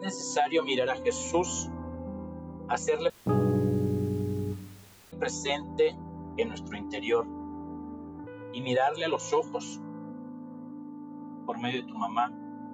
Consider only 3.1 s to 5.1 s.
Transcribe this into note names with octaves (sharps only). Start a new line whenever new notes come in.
B1 G2 G#4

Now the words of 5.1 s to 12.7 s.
presente en nuestro interior y mirarle a los ojos por medio de tu mamá,